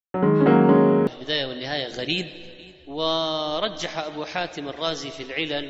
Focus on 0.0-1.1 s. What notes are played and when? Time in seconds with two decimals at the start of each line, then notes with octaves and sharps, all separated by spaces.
0.14 F#3
0.22 D#3 G#3
0.40 C#4
0.46 F#3 A#3
0.69 G#3 C#4